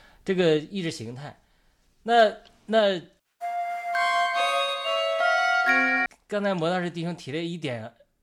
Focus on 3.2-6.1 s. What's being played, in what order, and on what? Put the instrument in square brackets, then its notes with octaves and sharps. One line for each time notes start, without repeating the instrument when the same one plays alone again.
[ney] F5
[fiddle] C6 C#6 [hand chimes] G6
[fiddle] C#5 D#6
[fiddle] C#5 [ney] E5 [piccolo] F7
[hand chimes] F5 [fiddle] F#5 [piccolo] F6
[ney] C4 [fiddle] F#4 [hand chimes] G#6 A#6 D7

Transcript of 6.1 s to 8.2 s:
刚才魔道士弟兄提了一点。